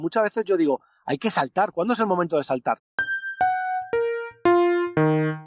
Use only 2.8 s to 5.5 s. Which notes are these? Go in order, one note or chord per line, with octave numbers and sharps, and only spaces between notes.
G6
F#5
A#4
F4
D#3